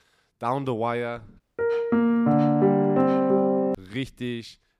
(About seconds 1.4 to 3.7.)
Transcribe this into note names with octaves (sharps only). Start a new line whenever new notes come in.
A#4
A#3
D3
G3
C4
G3